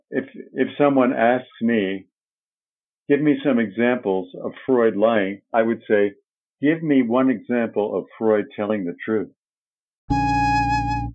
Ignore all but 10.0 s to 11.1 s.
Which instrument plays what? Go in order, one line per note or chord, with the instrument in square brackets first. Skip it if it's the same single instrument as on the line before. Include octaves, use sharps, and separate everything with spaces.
[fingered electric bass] A#1 D3 C#4 [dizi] G#5